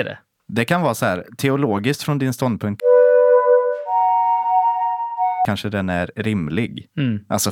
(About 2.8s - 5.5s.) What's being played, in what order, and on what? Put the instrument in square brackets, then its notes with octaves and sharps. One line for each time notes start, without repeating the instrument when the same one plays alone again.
[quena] B4 [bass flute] D5
[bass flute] F#5 [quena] A#5
[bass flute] F#5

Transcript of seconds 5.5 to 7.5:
kanske den är rimlig. Mm. Alltså